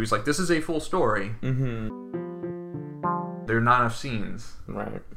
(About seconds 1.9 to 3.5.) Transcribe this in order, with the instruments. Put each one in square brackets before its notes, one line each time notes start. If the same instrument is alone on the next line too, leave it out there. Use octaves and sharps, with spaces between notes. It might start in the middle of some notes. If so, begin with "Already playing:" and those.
Already playing: [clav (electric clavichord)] G3 [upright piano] B3
[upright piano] F3
F3
D3
[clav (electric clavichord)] F3 [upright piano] G3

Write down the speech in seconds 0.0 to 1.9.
He's like, this is a full story. Mm-hmm.